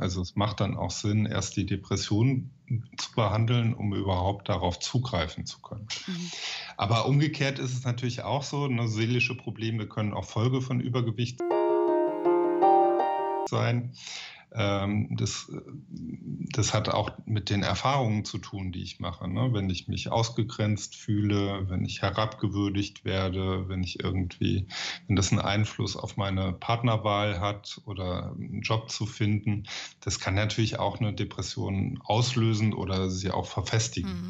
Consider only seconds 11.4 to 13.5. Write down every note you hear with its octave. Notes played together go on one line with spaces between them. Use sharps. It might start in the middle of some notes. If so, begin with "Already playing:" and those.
Already playing: F4
G#3 A#5 D6
G#3
D#4
F3
F3
D#4
G3 G5 A#5
G3
F4 G5 A#5
G3